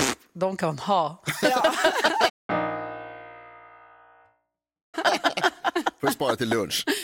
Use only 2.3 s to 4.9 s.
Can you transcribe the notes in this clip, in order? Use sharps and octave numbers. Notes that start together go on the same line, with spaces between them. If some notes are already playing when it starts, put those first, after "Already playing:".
A#1 D#4 D5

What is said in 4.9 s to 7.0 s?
Får spara till lunch.